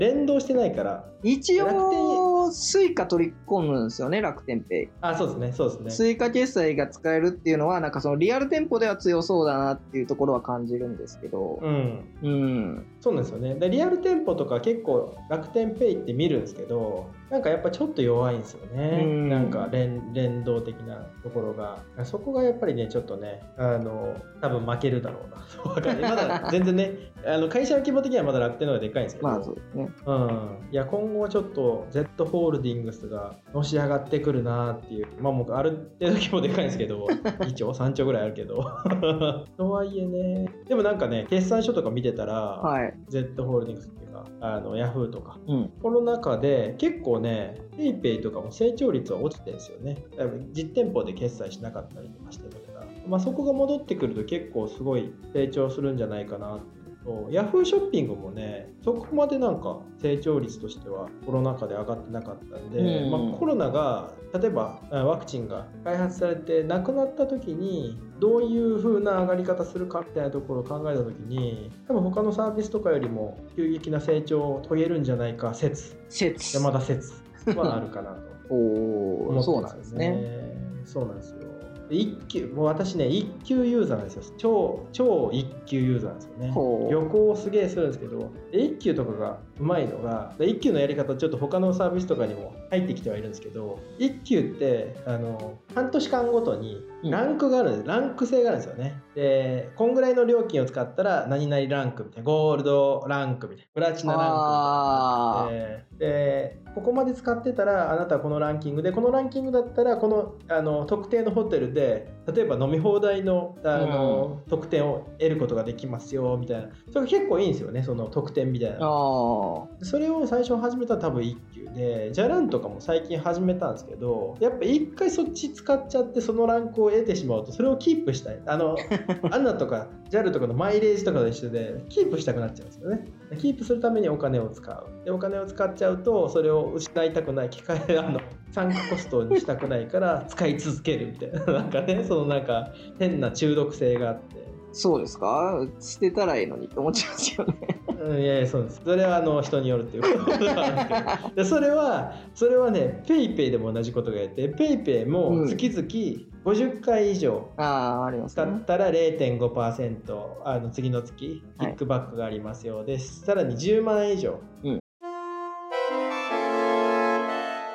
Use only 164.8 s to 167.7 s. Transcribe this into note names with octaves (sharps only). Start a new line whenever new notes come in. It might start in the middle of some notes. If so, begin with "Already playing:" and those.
F4
B4 C5 E5 F#5 G5 B5
C4 D#4 F5
A5 C#6 D6 E6
A#3 C#4 F4 A4 E5 G#5
D#5 E5 F#5 A5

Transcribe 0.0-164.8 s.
連動してないから。一楽応、スイカ取り込むんですよね、楽天ペイ。あそうですね。そうですね。追加決済が使えるっていうのは、なんかそのリアル店舗では強そうだなっていうところは感じるんですけど、うん。うん。そうなんですよね。でリアル店舗とか結構楽天ペイって見るんですけどなんかやっぱちょっと弱いんですよね。うんなんか連連動的なところが。そこがやっぱりね、ちょっとね、あの、多分負けるだろうな。まだ全然ね、あの会社の規模的にはまだ楽天の方がでかいんですけど。まあそうですね。うん、いや今後はちょっと Z ホールディングスがのし上がってくるなっていう、まあもうある程度規模でかいんですけど、2兆、3兆ぐらいあるけど。とはいえね、でもなんかね、決算書とか見てたら、はい。Z ホールディングスっていうか、あの、ヤフーとか、うん。コロナ禍で結構ね、PayPay とかも成長率は落ちてるんですよね。実店舗で決済しなかったりとかしてたから、まあ、そこが戻ってくると結構すごい成長するんじゃないかなって、ヤフーショッピングもね、そこまでなんか成長率としてはコロナ禍で上がってなかったんで、うんまあ、コロナが、例えばあワクチンが開発されてなくなった時に、どういう風な上がり方するかみたいなところを考えた時に、多分他のサービスとかよりも急激な成長を遂げるんじゃないか説説。山田説はあるかなと 思ってるなんですね。そうなんですよ。で一級もう私ね一級ユーザーなんですよ。超超一級ユーザーなんですよね。旅行をすげえするんですけどで一級とかがうまいのがで一級のやり方ちょっと他のサービスとかにも入ってきてはいるんですけど一級ってあの半年間ごとにランクがあるんです、ランク制があるんですよね。でこんぐらいの料金を使ったら何々ランクみたいなゴールドランクみたいなプラチナランクみたいな。でここまで使ってたらあなたはこのランキングでこのランキングだったらこのあの特定のホテルで例えば飲み放題のあの、特典を得ることができますよみたいな。それが結構いいんですよねその特典みたいー。なそれを最初始めたら多分一級でじゃらんとかも最近始めたんですけどやっぱ一回そっち使っちゃってそのランクを得てしまうとそれをキープしたい。あの アンナとか JAL とかのマイレージとかと一緒でキープしたくなっちゃうんですよね。キープするためにお金を使う。でお金を使っちゃうとそれを失いたくない機械あの参加コストにしたくないから使い続けるみたいな。なんかねそのなんか変な中毒性があって。ー。そうですか？捨てたらいいのにって思っちゃうんですよね。うん、いやいやそうです。それはあの人によるっていう。こ とではあるんです けどでそれはそれはね PayPay でも同じことがやって PayPay も月々50回以上。使ったら0.5%あの次の月キはいックバックがありますよです、さらに10万円以上うん。